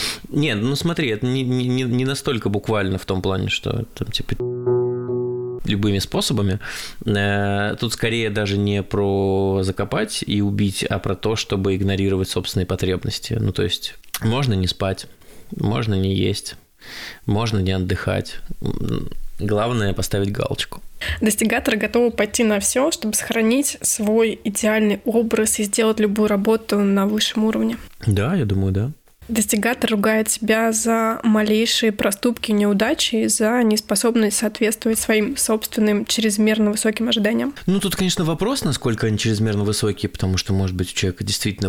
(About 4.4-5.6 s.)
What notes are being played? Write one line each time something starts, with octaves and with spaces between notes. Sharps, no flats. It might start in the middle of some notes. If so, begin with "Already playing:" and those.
Already playing: B2
B2
B2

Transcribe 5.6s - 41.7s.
любыми способами. Э, тут скорее даже не про закопать и убить, а про то, чтобы игнорировать собственные потребности. Ну, то есть, можно не спать, можно не есть, можно не отдыхать. Главное поставить галочку. Достигаторы готовы пойти на все, чтобы сохранить свой идеальный образ и сделать любую работу на высшем уровне. Да, я думаю, да. Достигатор ругает себя за малейшие проступки, неудачи, за неспособность соответствовать своим собственным чрезмерно высоким ожиданиям. Ну, тут, конечно, вопрос, насколько они чрезмерно высокие, потому что, может быть, у человека действительно